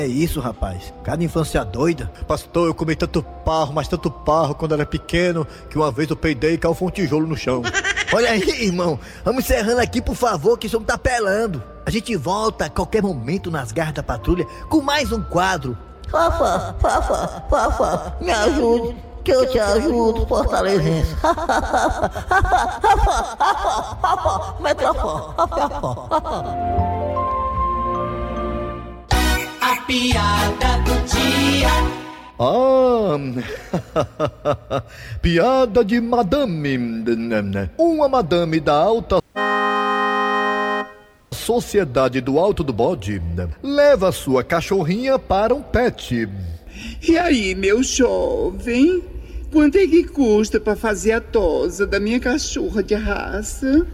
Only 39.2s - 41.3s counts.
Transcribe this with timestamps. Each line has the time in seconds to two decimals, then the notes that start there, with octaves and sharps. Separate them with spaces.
39.36 G#3 C4 D#5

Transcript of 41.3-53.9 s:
sociedade do alto do bode leva sua cachorrinha para um pet. E aí, meu jovem? Quanto é que custa para fazer a tosa da minha cachorra de raça?